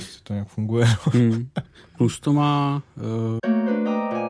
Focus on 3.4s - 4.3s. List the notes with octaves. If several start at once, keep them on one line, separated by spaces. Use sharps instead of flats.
A3 A#3 F#4 C#5 G6
D4 B4 C5
D#5 G5 A#5 D6 E6
A#2 G#5